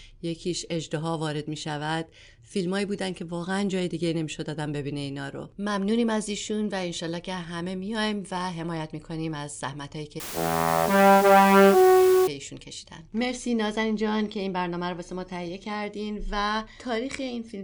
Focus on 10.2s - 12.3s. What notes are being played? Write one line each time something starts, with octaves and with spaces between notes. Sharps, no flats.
E2
G3
G3
F#4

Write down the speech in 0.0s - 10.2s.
یکیش اجدها وارد می‌شود. فیلمایی بودن که واقعا جای دیگه نمی‌شد دادن ببینه اینا رو. ممنونیم از ایشون و انشالله که همه میایم و حمایت می‌کنیم از زحمت هایی که